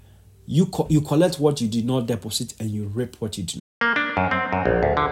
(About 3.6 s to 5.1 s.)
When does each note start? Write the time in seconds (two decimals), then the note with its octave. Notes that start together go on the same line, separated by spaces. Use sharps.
3.81 A#3
3.96 D4
4.17 F#2
4.31 C4
4.53 F#2
4.65 A#1
4.83 D2
4.97 D3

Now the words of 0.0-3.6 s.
You, co- you collect what you did not deposit and you reap what you did